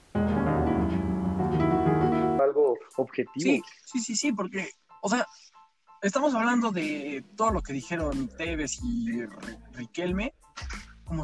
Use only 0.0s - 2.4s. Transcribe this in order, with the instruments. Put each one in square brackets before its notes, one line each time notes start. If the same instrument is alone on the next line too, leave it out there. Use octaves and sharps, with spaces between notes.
[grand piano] E1 [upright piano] G#3
[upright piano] A#3
[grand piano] D#2
[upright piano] C#4
[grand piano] D#2 [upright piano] D#4
[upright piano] F#4
[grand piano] D#2 [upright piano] E4
[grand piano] F#2
F#2
F#2
F#2
[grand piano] D#2 [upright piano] F#4
[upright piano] F#4
[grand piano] D#3
[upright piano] E4
[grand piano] D#3 [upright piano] F#4
[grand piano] D#3 [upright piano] G#4
[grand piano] A#3 [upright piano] F#4
[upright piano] E4
F#4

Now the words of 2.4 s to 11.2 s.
a algo objetivo. Sí, sí, sí, sí, porque o sea, estamos hablando de todo lo que dijeron Tevez y Riquelme, como